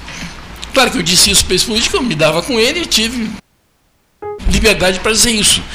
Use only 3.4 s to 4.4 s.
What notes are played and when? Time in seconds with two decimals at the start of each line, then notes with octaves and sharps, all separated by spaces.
4.22 G#4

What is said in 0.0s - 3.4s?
Claro que eu disse isso para esse político, eu me dava com ele e tive